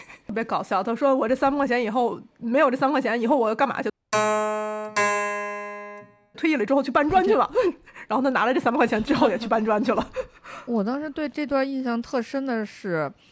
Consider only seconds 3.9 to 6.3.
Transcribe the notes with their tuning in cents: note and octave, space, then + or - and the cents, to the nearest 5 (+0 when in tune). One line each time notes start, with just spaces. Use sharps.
G#3 +45
G#3 -15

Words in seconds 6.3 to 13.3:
退役了之后去搬砖去了。”然后他拿了这三万块钱之后也去搬砖去了。我当时对这段印象特深的是，